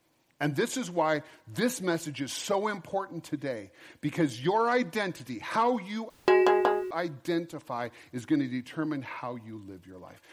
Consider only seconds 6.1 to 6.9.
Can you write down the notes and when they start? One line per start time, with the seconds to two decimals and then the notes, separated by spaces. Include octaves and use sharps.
6.28 G#3 F#4
6.47 G#3
6.65 G#3